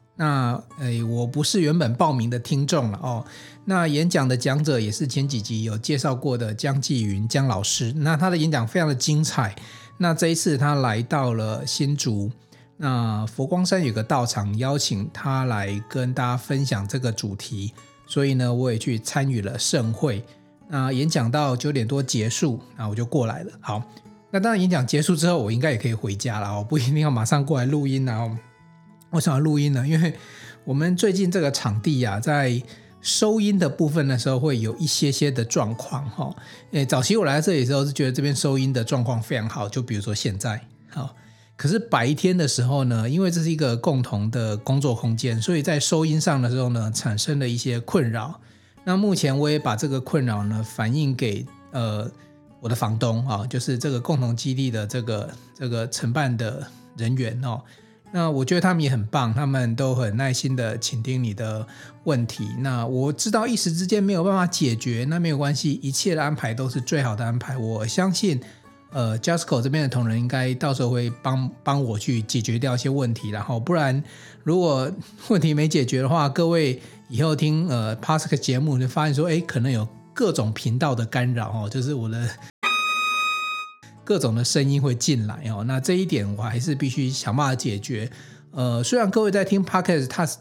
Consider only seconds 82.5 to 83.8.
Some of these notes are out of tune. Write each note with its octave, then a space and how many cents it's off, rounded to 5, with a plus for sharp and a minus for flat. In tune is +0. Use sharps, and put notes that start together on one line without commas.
D#6 +10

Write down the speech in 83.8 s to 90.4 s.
各种的声音会进来哦。那这一点我还是必须想办法解决。呃，虽然各位在听 Podcast，它